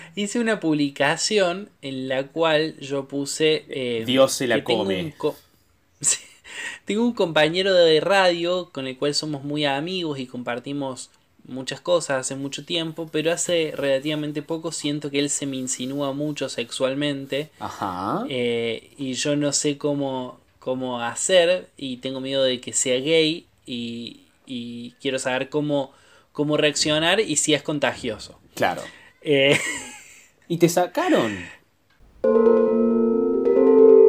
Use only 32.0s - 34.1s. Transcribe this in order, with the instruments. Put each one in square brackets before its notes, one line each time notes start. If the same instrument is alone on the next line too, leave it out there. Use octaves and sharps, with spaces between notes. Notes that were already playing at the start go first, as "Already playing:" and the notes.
[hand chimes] A#3 A4 C5
A#4
F4 A#4
A4
A#4
A#3
F4 A4
C4
G4
A#4
C4 A4 C5
A4
G4 A4
A#4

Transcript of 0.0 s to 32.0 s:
hice una publicación en la cual yo puse... eh, Dios se la come. tengo un compañero de radio con el cual somos muy amigos y compartimos muchas cosas hace mucho tiempo, pero hace relativamente poco siento que él se me insinúa mucho sexualmente Ajá. eh, y yo no sé cómo, cómo hacer y tengo miedo de que sea gay y, y quiero saber cómo, cómo reaccionar y si es contagioso. Claro. Eh, ¿Y te sacaron?